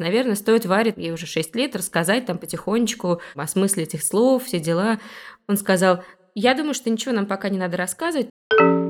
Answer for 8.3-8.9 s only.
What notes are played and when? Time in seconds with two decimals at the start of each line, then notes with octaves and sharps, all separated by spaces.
8.51 A4
8.58 F3 C#4 G4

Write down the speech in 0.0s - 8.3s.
Наверное, стоит Варе, ей уже 6 лет, рассказать там потихонечку о смысле этих слов, все дела. Он сказал, я думаю, что ничего нам пока не надо рассказывать.